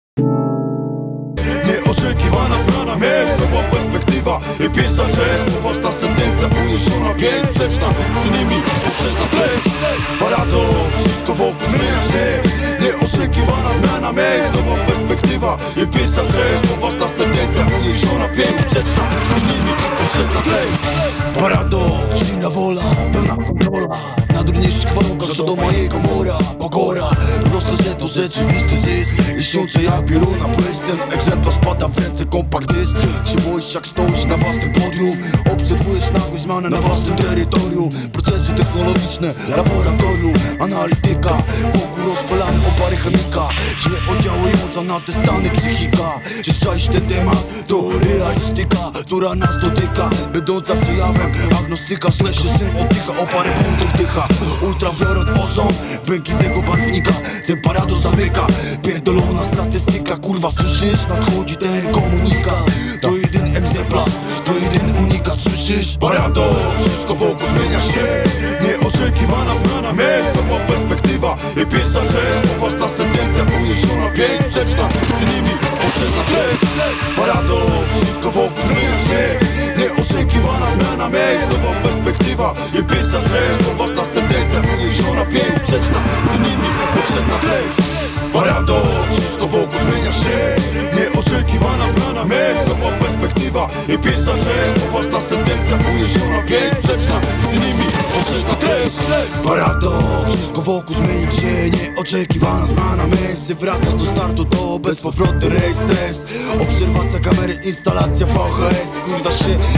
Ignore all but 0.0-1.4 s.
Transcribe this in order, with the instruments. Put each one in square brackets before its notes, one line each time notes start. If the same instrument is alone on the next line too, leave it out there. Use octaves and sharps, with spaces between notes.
[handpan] C3 D#3 A3 C#4 D#4 A4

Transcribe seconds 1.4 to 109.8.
Nieoczekiwana zmiana miejsc Nowa perspektywa i pierwsza część Własna sentencja uniesiona pięć Sprzeczna z nimi poprzedna pleć Paradoks Wszystko wokół zmienia się. Nieoczekiwana zmiana miejsc Nowa perspektywa i pierwsza część Własna sentencja uniesiona pięć Sprzeczna z nimi poprzedna pleć Paradoks Silna wola, pełna kontrola Najdrobniejszych warunkach co do mojego mora Pokora, proste, że to rzeczywisty zysk Lśniące jak pioruna, bo jest ten egzemplarz Spada w ręce kompakt dysk. Się boisz jak stoisz na własnym podium? Obserwujesz nagłe zmiany na własnym terytorium. Procesy technologiczne, laboratorium Analityka, wokół rozpalany opary chemika. Źle oddziałująca na te stany psychika. Czy ten temat? To realistyka, która nas dotyka. Będąca przejawem agnostyka Śleszy syn oddycha, opary punktów dycha Ultrawiolet ozon, błękitnego barwnika Ten zamyka. Pierdolona statystyka, kurwa słyszysz? Nadchodzi ten komunikat. To jedyny egzemplarz, to jedyny unikat. Słyszysz? Paradoks, wszystko wokół zmienia się. Nieoczekiwana zmiana miejsc Nowa perspektywa i pierwsza część Własna sentencja uniesiona pięć Sprzeczna. Z nimi poprzedna treść. Paradoks, wszystko wokół zmienia się Nieoczekiwana zmiana miejsc Nowa perspektywa i pierwsza część Własna sentencja uniesiona pięć Sprzeczna z nimi poprzedna treść Paradoks, wszystko wokół zmienia się. Nieoczekiwana zmiana miejsc Nowa perspektywa i pierwsza część Poważna sentencja uniesiona pięść Sprzeczna z nimi poprzeczna treść Paradoks, wszystko wokół zmienia się. Nieoczekiwana zmiana miejsc. Wracasz do startu, to bezpowrotny rejs Stres, obserwacja kamery, instalacja VHS Kurwa się,